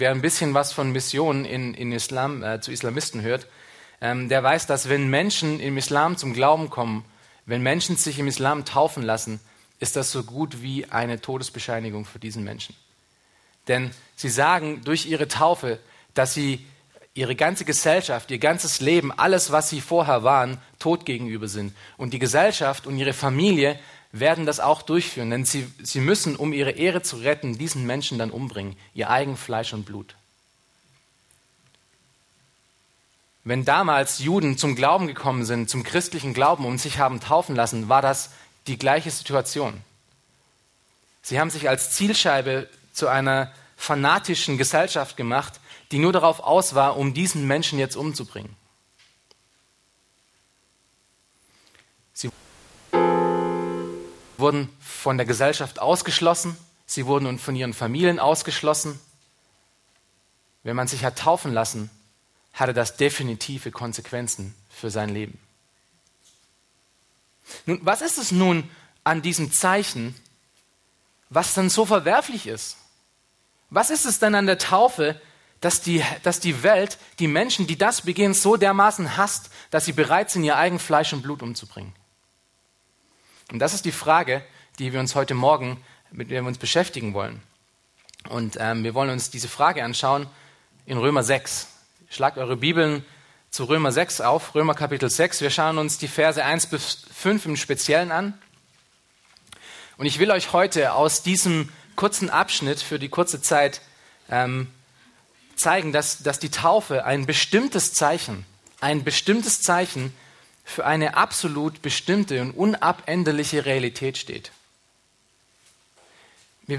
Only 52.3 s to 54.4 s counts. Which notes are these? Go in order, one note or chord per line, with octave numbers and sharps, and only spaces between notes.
F3 C4 G#4 A4 B4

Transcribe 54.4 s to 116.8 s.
wurden von der Gesellschaft ausgeschlossen, sie wurden von ihren Familien ausgeschlossen. Wenn man sich hat taufen lassen, hatte das definitive Konsequenzen für sein Leben. Nun, was ist es nun an diesem Zeichen, was dann so verwerflich ist? Was ist es denn an der Taufe, dass die, dass die Welt die Menschen, die das begehen, so dermaßen hasst, dass sie bereit sind, ihr eigen Fleisch und Blut umzubringen? Und das ist die Frage, die wir uns heute Morgen, mit der wir uns beschäftigen wollen. Und ähm, wir wollen uns diese Frage anschauen in Römer 6. Schlagt eure Bibeln zu Römer 6 auf, Römer Kapitel 6. Wir schauen uns die Verse 1 bis 5 im Speziellen an. Und ich will euch heute aus diesem kurzen Abschnitt für die kurze Zeit ähm, zeigen, dass, dass die Taufe ein bestimmtes Zeichen, ein bestimmtes Zeichen für eine absolut bestimmte und unabänderliche Realität steht. Wir